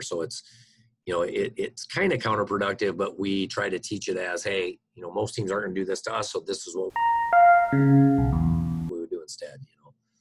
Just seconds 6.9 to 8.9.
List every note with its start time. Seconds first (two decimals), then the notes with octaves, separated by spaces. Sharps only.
6.96 A#5
7.33 F5
7.72 C#3
8.18 B1
8.33 E2